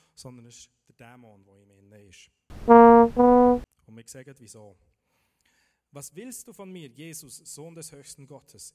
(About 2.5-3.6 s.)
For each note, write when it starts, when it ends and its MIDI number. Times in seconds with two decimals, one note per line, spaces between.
2.69 3.03 58
3.17 3.53 59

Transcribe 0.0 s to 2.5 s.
sondern es ist der Dämon, der ihm inne ist.